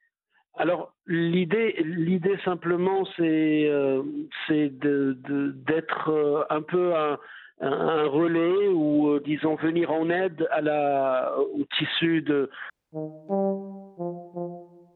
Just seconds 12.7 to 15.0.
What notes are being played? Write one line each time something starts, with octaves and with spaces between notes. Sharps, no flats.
D#3
G3
F3
F3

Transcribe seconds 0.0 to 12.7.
Alors l'idée, l'idée simplement, c'est euh, c'est de, d'être euh, un peu un, un relais ou euh, disons venir en aide à la au tissu de